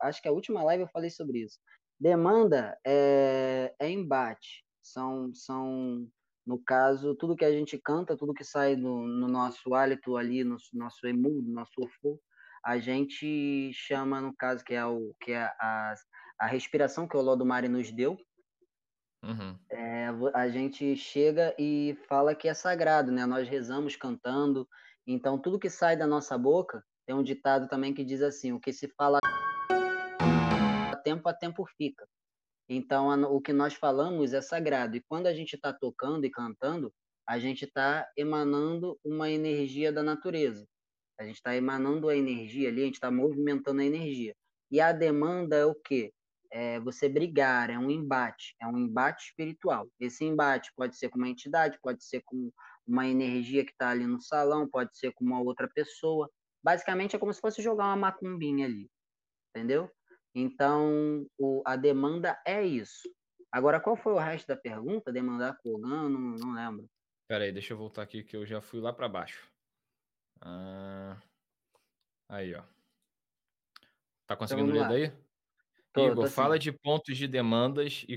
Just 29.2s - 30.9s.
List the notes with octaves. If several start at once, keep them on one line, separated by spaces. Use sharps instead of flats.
C#6 G6
F#4
E2 A#2
C#2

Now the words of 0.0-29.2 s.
acho que a última live eu falei sobre isso. Demanda é, é embate. São, são no caso, tudo que a gente canta, tudo que sai no, no nosso hálito ali, no nosso emu, no nosso ofo, a gente chama, no caso, que é, o, que é a, a respiração que o Lodomari nos deu. Uhum. É, a gente chega e fala que é sagrado, né? Nós rezamos cantando. Então, tudo que sai da nossa boca, tem um ditado também que diz assim: o que se fala